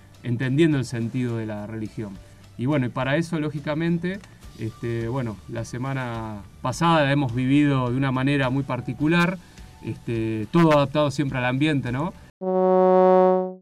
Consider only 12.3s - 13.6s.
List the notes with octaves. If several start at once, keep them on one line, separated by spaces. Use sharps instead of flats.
F#3